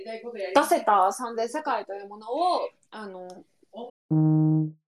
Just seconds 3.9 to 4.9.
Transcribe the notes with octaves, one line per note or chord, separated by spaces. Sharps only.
D#3